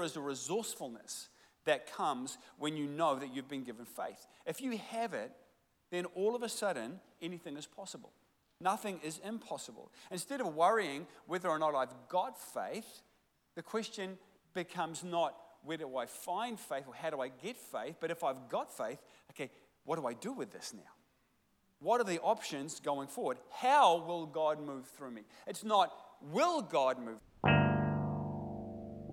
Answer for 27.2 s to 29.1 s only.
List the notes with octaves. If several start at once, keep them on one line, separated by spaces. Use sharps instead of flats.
G1 D2 A#3